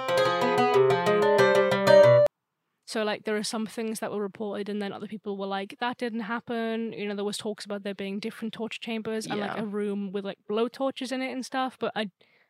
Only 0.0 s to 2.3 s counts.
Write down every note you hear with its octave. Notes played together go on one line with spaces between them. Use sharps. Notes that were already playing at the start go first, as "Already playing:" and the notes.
Already playing: C4
F3
G#4
F3
B3
B3
C3
F3
G#3
D4
G3 C5
G3
G3
D#4 D5
B2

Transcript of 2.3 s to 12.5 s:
So like there are some things that were reported and then other people were like, that didn't happen. You know, there was talks about there being different torture chambers and like a room with like blow torches in it and stuff, but I